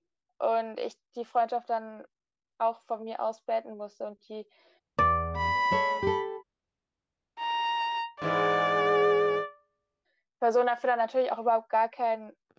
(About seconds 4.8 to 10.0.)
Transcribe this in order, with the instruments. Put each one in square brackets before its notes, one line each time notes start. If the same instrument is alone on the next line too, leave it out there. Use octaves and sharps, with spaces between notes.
[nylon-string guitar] E2 [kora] D5
[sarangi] B5
[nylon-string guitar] G#3 A4 C#5
G4 A4
[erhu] A#5
[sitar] G#2 E3 G#3 [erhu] D5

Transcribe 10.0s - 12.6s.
Person dafür dann natürlich auch überhaupt gar kein